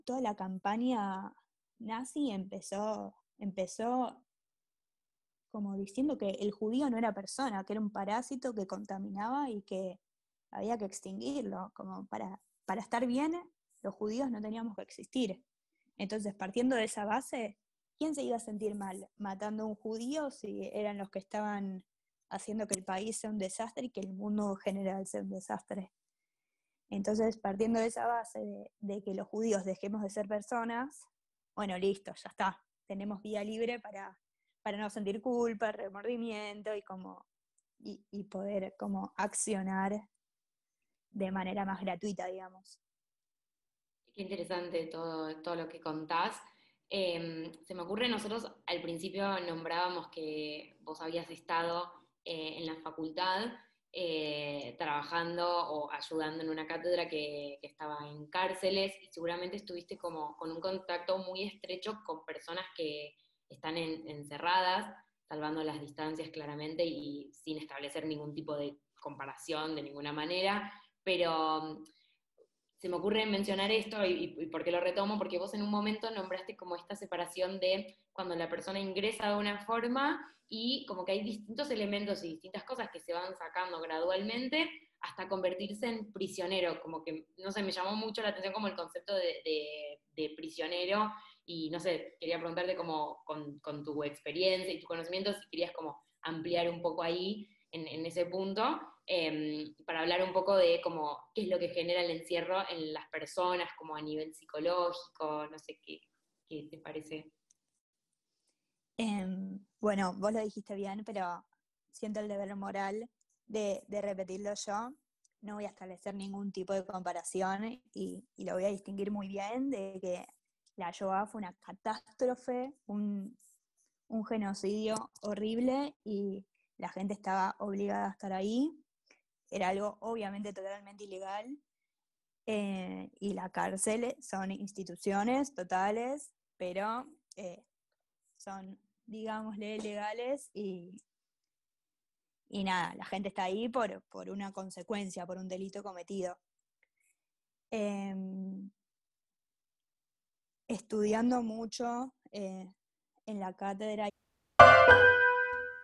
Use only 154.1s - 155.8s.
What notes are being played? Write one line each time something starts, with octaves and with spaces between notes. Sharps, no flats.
C5 D5 E5 F5 D6 F#6
B4 F#6 G6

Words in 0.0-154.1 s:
toda la campaña nazi empezó, empezó como diciendo que el judío no era persona, que era un parásito que contaminaba y que había que extinguirlo, como para, para estar bien los judíos no teníamos que existir. Entonces, partiendo de esa base, ¿quién se iba a sentir mal matando a un judío si eran los que estaban haciendo que el país sea un desastre y que el mundo general sea un desastre? Entonces, partiendo de esa base de, que los judíos dejemos de ser personas, bueno, listo, ya está, tenemos vía libre para, para no sentir culpa, remordimiento y, como, y, y poder como accionar de manera más gratuita, digamos. Interesante todo, todo lo que contás. Em, se me ocurre, nosotros al principio nombrábamos que vos habías estado eh, en la facultad eh, trabajando o ayudando en una cátedra que, estaba en cárceles y seguramente estuviste como con un contacto muy estrecho con personas que están encerradas, salvando las distancias claramente y sin establecer ningún tipo de comparación de ninguna manera, pero se me ocurre mencionar esto y, y, por qué lo retomo, porque vos en un momento nombraste como esta separación de cuando la persona ingresa de una forma y como que hay distintos elementos y distintas cosas que se van sacando gradualmente hasta convertirse en prisionero, como que, no sé, me llamó mucho la atención como el concepto de, prisionero y no sé, quería preguntarte como con, con, tu experiencia y tu conocimiento si querías como ampliar un poco ahí en, ese punto, em, para hablar un poco de cómo, qué es lo que genera el encierro en las personas, como a nivel psicológico, no sé qué, qué te parece. Em, bueno, vos lo dijiste bien, pero siento el deber moral de, repetirlo yo. No voy a establecer ningún tipo de comparación y, lo voy a distinguir muy bien de que la Shoah fue una catástrofe, un, un genocidio horrible y la gente estaba obligada a estar ahí, era algo obviamente totalmente ilegal, eh, y la cárcel son instituciones totales, pero eh, son, digámosle, legales y, y nada, la gente está ahí por, una consecuencia, por un delito cometido. Em, estudiando mucho eh, en la cátedra